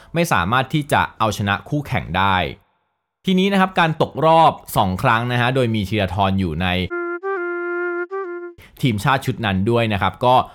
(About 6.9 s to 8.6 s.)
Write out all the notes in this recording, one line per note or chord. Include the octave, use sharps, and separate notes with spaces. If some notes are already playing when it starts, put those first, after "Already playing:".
Already playing: F4
G4
F4
G4
F4
F4